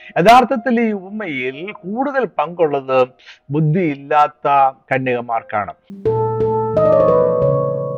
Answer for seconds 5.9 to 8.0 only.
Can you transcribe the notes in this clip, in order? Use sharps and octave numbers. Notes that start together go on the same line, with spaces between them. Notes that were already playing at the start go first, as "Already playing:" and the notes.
Already playing: G3
A#2 A4
A3 A4
E3 D#5
D5
C#5
C5
F3 B4
C#3 C#5